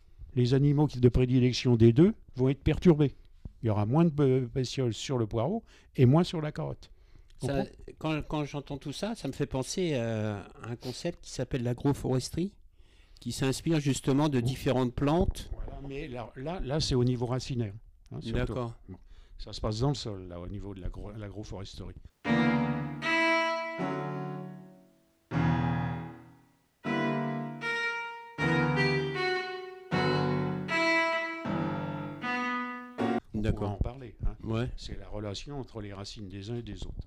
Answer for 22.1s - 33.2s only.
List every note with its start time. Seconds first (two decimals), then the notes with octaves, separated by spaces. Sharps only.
22.25 D2 C#3 E3 A#3 B3 D4
23.02 E4
23.78 D3 F#3 C#4
25.31 E1 E2 C#3
26.85 D3 G3 A#3 E4 B4
27.61 A#4
28.38 D2 C#3 E3 B3 A#4
28.76 G4
29.14 F#4
29.91 G1 F#2 D3 F#3 B3 F#4
30.68 E4
31.45 G1 G2 E3
32.22 B3
32.98 A#2 A#3 C#4 F#4